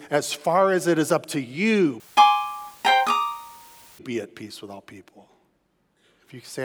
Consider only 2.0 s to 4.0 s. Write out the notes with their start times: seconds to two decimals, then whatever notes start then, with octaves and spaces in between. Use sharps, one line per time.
2.17 G#5 C6 D6
2.85 C5 G5 A#5
3.07 A#5 D6 D#6